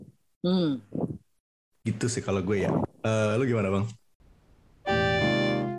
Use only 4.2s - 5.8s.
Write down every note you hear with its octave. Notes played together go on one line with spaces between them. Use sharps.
E1 A1 G4 D5 G5
D#2 C3 G#3 F4